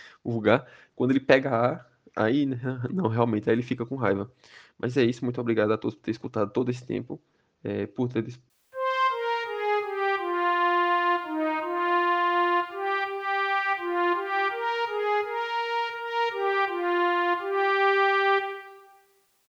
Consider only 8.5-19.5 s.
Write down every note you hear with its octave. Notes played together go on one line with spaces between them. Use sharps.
C5
A#4
G#4
G4
F4
D#4
F4
G4
G4
F4
G4
A#4
G#4
A#4
A#4
G4
F4
G4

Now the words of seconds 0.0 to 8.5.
vulgar. Quando ele pega ar, aí, né? não, realmente, aí ele fica com raiva. Mas é isso, muito obrigado a todos por ter escutado todo esse tempo, é, por ter